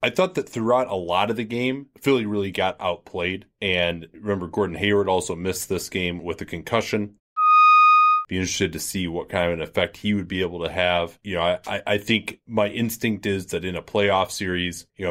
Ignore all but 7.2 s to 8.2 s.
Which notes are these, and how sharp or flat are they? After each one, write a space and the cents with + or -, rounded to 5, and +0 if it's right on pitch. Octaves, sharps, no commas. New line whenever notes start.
D#6 -5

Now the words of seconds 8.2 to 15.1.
Be interested to see what kind of an effect he would be able to have. You know, I, I think my instinct is that in a playoff series, you know,